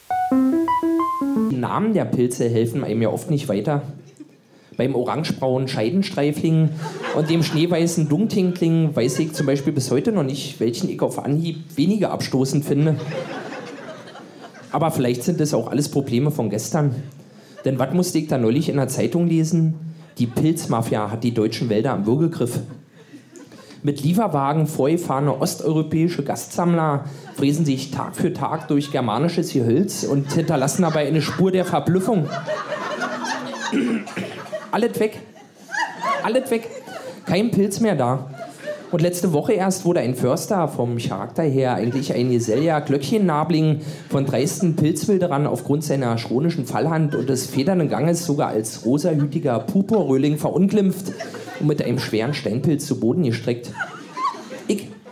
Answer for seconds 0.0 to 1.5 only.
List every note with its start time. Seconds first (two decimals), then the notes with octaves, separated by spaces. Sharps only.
0.11 F#5
0.32 C4
0.52 E4
0.68 B5
0.83 E4
0.99 C6
1.21 C#4
1.36 A3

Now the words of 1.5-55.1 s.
Namen der Pilze helfen einem ja oft nicht weiter. Beim orangebraunen Scheidenstreifling und dem schneeweißen Dungtinkling weiß ich zum Beispiel bis heute noch nicht, welchen ich auf Anhieb weniger abstoßend finde. Aber vielleicht sind das auch alles Probleme von gestern. Denn was musste ich da neulich in der Zeitung lesen? Die Pilzmafia hat die deutschen Wälder am Würgegriff. Mit Lieferwagen vorgefahrene osteuropäische Gastsammler fräsen sich Tag für Tag durch germanisches Gehölz und hinterlassen dabei eine Spur der Verblüffung. Alles weg. Alles weg. Kein Pilz mehr da. Und letzte Woche erst wurde ein Förster vom Charakter her eigentlich ein Geselliger Glöckchennabling von dreisten Pilzwilderern aufgrund seiner chronischen Fallhand und des federnden Ganges sogar als rosahütiger Purpurröhling verunglimpft und mit einem schweren Steinpilz zu Boden gestreckt. Ich,